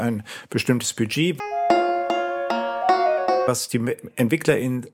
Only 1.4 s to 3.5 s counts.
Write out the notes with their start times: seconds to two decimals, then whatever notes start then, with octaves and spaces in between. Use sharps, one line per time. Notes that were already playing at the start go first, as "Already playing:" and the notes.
Already playing: G#4
1.51 F5
1.70 F4 C#5
2.10 F4
2.50 A#3
2.82 F#5
2.89 F#4 F5
3.05 D#5
3.17 C#5
3.28 F#4 C5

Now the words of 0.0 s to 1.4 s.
ein bestimmtes Budget,